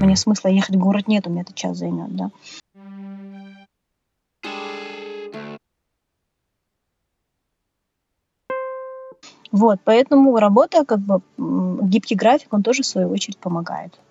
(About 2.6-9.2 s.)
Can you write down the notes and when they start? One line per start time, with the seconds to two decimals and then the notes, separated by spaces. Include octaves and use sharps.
2.73 G3
3.29 G5
4.44 G3 G#3 D4 G#4 A4
5.34 D2 A3
8.50 C5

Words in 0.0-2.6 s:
Мне смысла ехать в город нет, у меня это час займет, да.